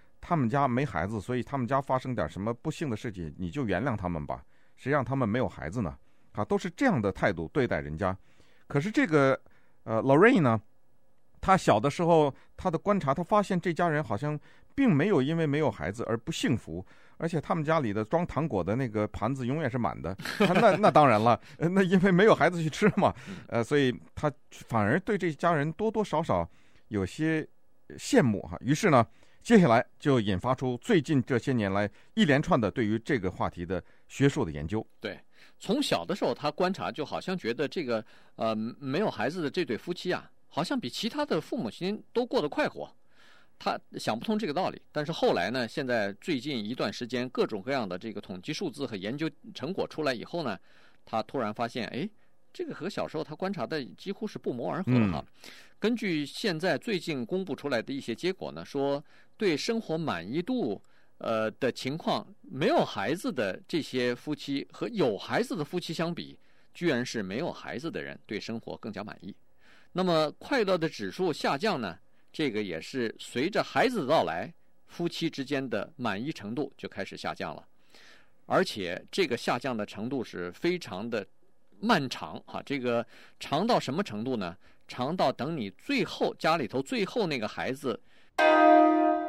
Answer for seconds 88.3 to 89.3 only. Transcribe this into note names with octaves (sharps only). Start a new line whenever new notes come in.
D#4 F4 G4 B4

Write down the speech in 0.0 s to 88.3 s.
他们家没孩子，所以他们家发生点什么不幸的事情，你就原谅他们吧，谁让他们没有孩子呢？啊，都是这样的态度对待人家。可是这个 呃，Lorraine 呢？他小的时候，他的观察，他发现这家人好像并没有因为没有孩子而不幸福，而且他们家里的装糖果的那个盘子永远是满的。那那当然了，那因为没有孩子去吃嘛，呃，所以他反而对这家人多多少少有些羡慕哈。于是呢，接下来就引发出最近这些年来一连串的对于这个话题的学术的研究。对，从小的时候他观察，就好像觉得这个呃没有孩子的这对夫妻啊。好像比其他的父母亲都过得快活，他想不通这个道理。但是后来呢，现在最近一段时间，各种各样的这个统计数字和研究成果出来以后呢，他突然发现，哎，这个和小时候他观察的几乎是不谋而合哈。根据现在最近公布出来的一些结果呢，说对生活满意度呃的情况，没有孩子的这些夫妻和有孩子的夫妻相比，居然是没有孩子的人对生活更加满意。那么快乐的指数下降呢？这个也是随着孩子的到来，夫妻之间的满意程度就开始下降了，而且这个下降的程度是非常的漫长哈。这个长到什么程度呢？长到等你最后家里头最后那个孩子